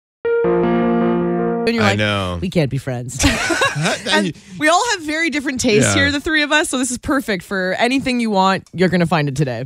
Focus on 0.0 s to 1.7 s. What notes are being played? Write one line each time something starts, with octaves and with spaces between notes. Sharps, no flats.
A#4
F3
A#3
F3
F3
A#3
A#4